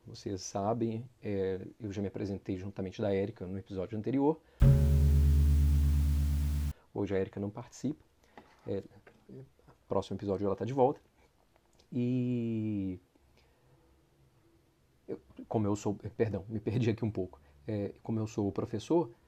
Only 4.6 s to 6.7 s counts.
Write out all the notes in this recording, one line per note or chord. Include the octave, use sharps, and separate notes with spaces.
D2 C#3